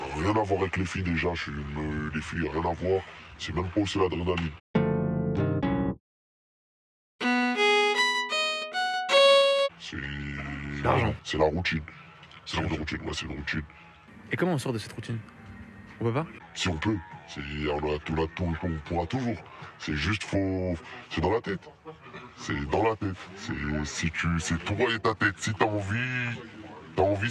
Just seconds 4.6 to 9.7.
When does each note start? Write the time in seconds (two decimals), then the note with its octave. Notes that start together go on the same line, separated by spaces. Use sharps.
4.75 F#1 D3 F3 A3
5.37 G2 C3 D#3
5.63 D#1 C2 F#3 C#4
7.20 B3
7.57 G#4
7.96 B5
8.30 D#5
8.73 F#5
9.09 C#5